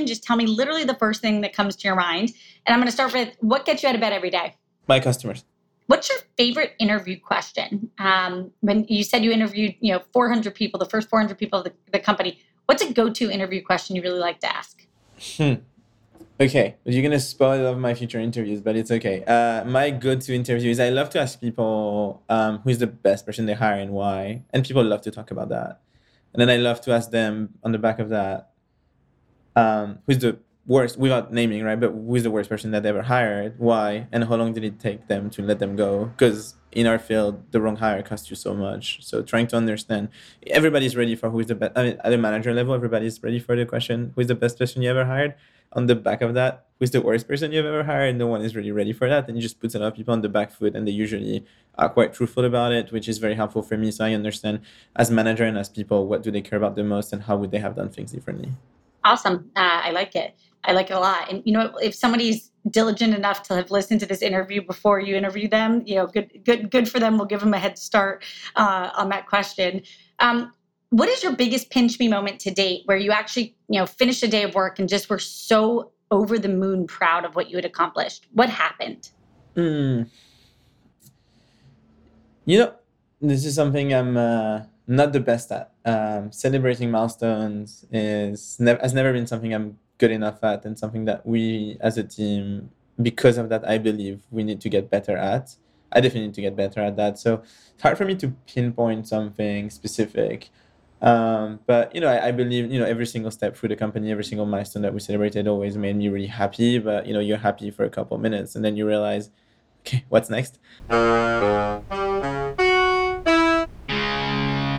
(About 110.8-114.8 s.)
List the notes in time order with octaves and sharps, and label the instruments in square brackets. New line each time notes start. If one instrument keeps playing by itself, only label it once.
[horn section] A#2
G#2
G3
C#3
F#4
E4
[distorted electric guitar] C#3 G#3